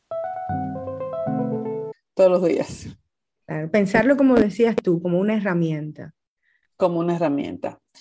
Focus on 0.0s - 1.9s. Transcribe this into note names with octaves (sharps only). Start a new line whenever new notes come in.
E5
F#5
F#5
G2 D#3 G3 C4 F#5
C5
C5
C5
E5
C3 D#3 A3 C4 F#5
B4
A4
A4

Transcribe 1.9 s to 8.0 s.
todos los días. Claro. Pensarlo como decías tú, como una herramienta como una herramienta.